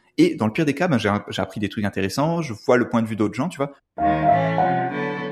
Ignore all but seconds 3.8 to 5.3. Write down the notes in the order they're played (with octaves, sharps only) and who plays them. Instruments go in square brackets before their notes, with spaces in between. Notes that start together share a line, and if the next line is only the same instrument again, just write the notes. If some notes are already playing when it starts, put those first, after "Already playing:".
[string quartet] D#2 D#3 G#3 [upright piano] F5
[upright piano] F5
[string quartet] A2 E3 A3 C#4 [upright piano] E5
[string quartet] C3 F3 G#3 [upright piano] F#5
[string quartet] D3 F#3 B3 E4 A4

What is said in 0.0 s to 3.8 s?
Et dans le pire des cas, ben, j'ai appris des trucs intéressants, je vois le point de vue d'autres gens, tu vois.